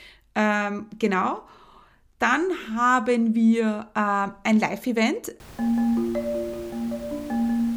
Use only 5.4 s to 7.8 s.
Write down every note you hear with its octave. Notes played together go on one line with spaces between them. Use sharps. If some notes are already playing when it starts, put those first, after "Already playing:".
A#3
A#3
F4
D5
F4
F4
A#3
D5
D4
A#3
A#3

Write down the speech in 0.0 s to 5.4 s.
ähm, genau. Dann haben wir äh, ein Live-Event